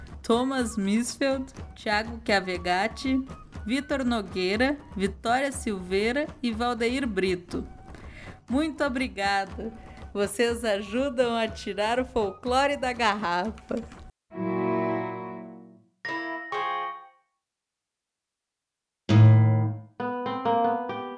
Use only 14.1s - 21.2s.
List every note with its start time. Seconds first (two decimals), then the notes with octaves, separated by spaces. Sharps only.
14.33 A#2 F#3 E4 F#4
16.05 A#3 E4 A#6
16.52 F3 G#4 G5 C#6
19.09 D#2 A2
20.00 B3
20.26 C4
20.45 A#3
20.64 B3
20.89 G4